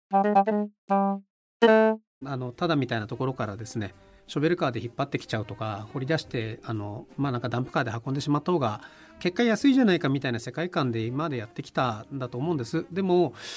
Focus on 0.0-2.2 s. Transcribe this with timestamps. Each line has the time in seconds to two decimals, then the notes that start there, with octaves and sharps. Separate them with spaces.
0.13 G3
0.24 G#3
0.35 G3
0.47 A3
0.51 G#3
0.90 G3
1.62 A#3
1.67 A3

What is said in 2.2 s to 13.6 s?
のただみたいなところからですねショベルカーで引っ張ってきちゃうとか掘り出してあの、まあ、なんかダンプカーで運んでしまった方が結果安いじゃないかみたいな世界観で今までやってきたんだと思うんですでも